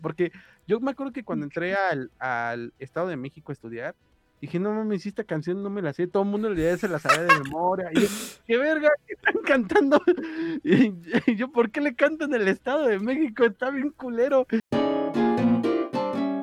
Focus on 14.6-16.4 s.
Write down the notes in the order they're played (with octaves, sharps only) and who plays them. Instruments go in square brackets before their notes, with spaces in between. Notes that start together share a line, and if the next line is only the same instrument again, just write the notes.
[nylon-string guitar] E3 C#4 D#4 G#4 A4 D5
A#3 D4 F4 G4 G#4 G#5
A#2 F3 B3
C4 D4 E4 F4 G4 A#4
G3 C4 D4 A5
G3 C#4 E5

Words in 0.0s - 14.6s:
Porque yo me acuerdo que cuando entré al, al Estado de México a estudiar, dije, no mames, esta canción no me la sé, todo el mundo ya se la sabía de memoria. Y yo, qué verga, que están cantando. Y, yo, ¿por qué le cantan el Estado de México? Está bien culero.